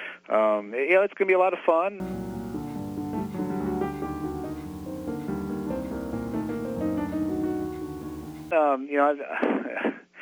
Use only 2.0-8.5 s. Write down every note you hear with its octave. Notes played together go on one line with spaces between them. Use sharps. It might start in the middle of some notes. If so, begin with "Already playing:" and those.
Already playing: C2 F#3
A#2
A#2
D3
G2
D3
A3
D3 G3
F#3
D3
G3
D2
F#4
D3 G4
D#2 G4
D3 F#4
D#3 D#4
F#2
D#3 C4
D3 A#3
D#2 G3
D#2 A#3
D4
C2 C4
C2 A#3
A#2 A#3
D#3 A3
A#3
D#3
C4
F#2 D#4
D2 D4
D#4
D#3
F#4
D#3
F#4
D#2
D3
D#2
D#2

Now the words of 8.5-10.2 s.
Um, you know. I,